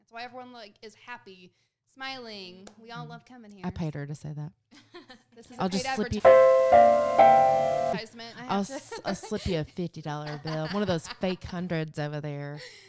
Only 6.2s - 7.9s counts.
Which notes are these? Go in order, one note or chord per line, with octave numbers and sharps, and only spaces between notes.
C5 E5
D5 F5
E5 G5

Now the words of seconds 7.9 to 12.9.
advertisement I have I'll, s- I'll slip you a fifty dollar bill, one of those fake hundreds over there.